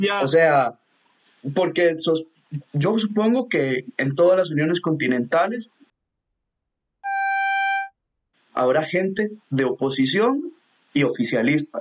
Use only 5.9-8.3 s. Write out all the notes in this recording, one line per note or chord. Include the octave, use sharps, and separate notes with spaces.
G5